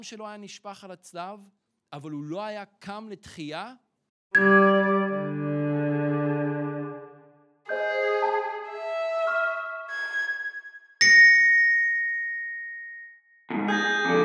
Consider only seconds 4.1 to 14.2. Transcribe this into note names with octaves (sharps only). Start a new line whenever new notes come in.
G3 D5 G#6
D3 G#4
G#4 C5 D#5 G6
A5
E5
C#6 F6
G#6
A#6 C#7
E2 G#2
G#4 G6 G#6 A#6
F2 D3 D6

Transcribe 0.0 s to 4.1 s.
שלו היה נשפך על הצלב, אבל הוא לא היה קם לתחייה,